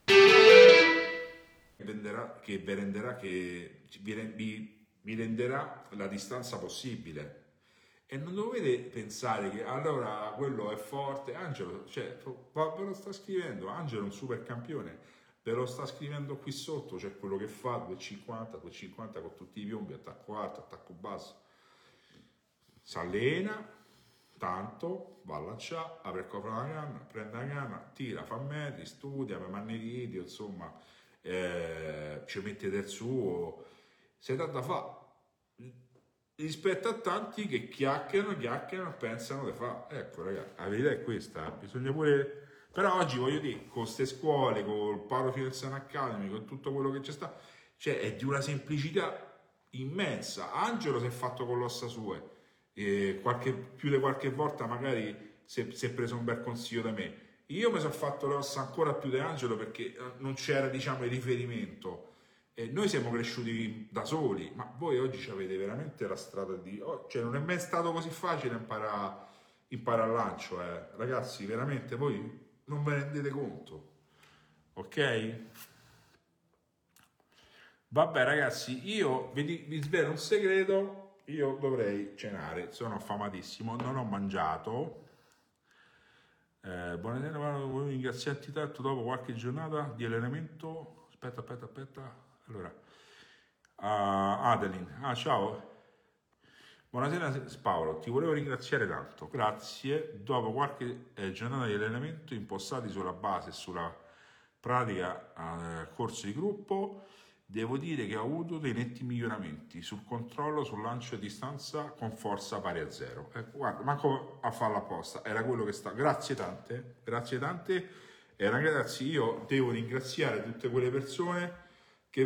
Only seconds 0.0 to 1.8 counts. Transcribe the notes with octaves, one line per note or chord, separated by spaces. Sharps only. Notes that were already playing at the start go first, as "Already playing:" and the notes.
A3 G4
B3 A4
A3
G3 B4
E4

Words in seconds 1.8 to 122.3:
venderà, che vi renderà, che vi, vi, renderà la distanza possibile E non dovete pensare che allora quello è forte. Angelo, cioè, ve lo sta scrivendo. Angelo è un super campione. Ve lo sta scrivendo qui sotto. C'è cioè quello che fa 2,50, 2,50 con tutti i piombi, attacco alto, attacco basso. Si allena tanto, va a lanciare, apre il cofano della canna, prende la canna, tira, fa metri, studia, mi manda i video, insomma, eh, ci mette del suo. Se dà da fa rispetto a tanti che chiacchierano, chiacchierano, pensano di fare. Ecco, ragazzi, la verità è questa, bisogna pure... Però oggi voglio dire, con queste scuole, con il Paro Finanziano Academy, con tutto quello che c'è stato, cioè è di una semplicità immensa. Angelo si è fatto con l'ossa sue, e qualche, più di qualche volta magari si è, si è preso un bel consiglio da me. Io mi sono fatto le ossa ancora più di Angelo perché eh, non c'era, diciamo, il riferimento e noi siamo cresciuti da soli, ma voi oggi avete veramente la strada di... Oh, cioè non è mai stato così facile imparare, imparare al lancio, eh. ragazzi, veramente voi non ve ne rendete conto, ok? Vabbè ragazzi, io vi, vi svelo un segreto, io dovrei cenare, sono affamatissimo, non ho mangiato. Eh, buonasera, volevo ringraziarti tanto dopo qualche giornata di allenamento. Aspetta, aspetta, aspetta. Allora, uh, Adeline, ah, ciao. Buonasera Paolo, ti volevo ringraziare tanto, grazie. Dopo qualche eh, giornata di allenamento impostati sulla base e sulla pratica eh, corso di gruppo, devo dire che ho avuto dei netti miglioramenti sul controllo, sul lancio a distanza con forza pari a zero. Eh, guarda, manco a farla apposta, era quello che sta. Grazie tante, grazie tante. E ragazzi, io devo ringraziare tutte quelle persone che